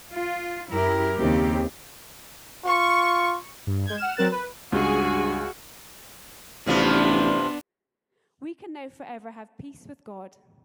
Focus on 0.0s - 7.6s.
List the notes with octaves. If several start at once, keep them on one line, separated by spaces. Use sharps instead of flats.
F4
F#2 E4 G4 A#4
D#2 C#3 C4 G4
F4 C#6
G2
G#3 G6 G#6
F#5 F6 E7
F#3 C4 A#4 F#6 A6 E7
B4
C#2 G2 F#4 G#4 G#5
A1 G2 C3 F3 B3 D4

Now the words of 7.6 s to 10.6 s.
We can now forever have peace with God,